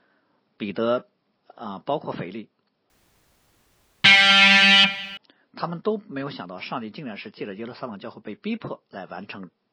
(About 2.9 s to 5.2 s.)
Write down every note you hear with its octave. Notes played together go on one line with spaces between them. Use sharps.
G3